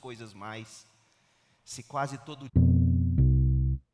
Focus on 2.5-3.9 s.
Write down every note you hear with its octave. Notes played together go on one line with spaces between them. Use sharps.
F2 B2
C2